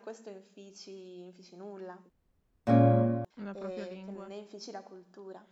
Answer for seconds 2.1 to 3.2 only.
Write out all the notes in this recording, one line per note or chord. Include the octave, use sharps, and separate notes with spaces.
A#2 G#3 C#4